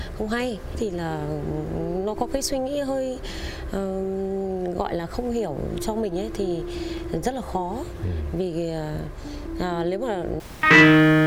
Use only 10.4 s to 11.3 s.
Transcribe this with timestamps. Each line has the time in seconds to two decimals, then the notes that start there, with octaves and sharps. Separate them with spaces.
10.63 D#4
10.71 D#3 E4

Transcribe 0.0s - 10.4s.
không hay. Thì là nó có cái suy nghĩ hơi ờ, gọi là không hiểu cho mình ấy thì rất là khó. Vì à, nếu mà